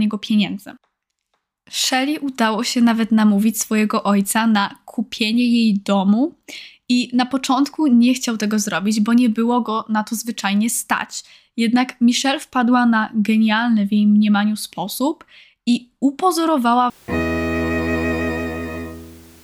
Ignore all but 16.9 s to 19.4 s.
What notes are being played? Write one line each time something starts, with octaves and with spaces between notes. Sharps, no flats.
E2 D#5